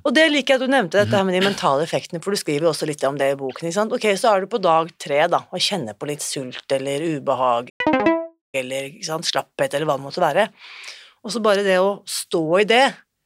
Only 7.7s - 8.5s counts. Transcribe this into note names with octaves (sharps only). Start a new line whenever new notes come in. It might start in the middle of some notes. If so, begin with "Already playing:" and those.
B4
D#4
C4
G#3
E4